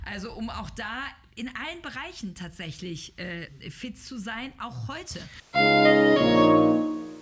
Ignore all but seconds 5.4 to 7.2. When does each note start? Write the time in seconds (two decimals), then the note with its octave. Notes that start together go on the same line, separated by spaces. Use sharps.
5.54 C#2 C#3 G#3 D#4 F5
5.85 D#5
6.16 A#1 A#2 A#3 D#4 C#5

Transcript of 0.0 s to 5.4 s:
Also um auch da in allen Bereichen tatsächlich äh, fit zu sein, auch heute.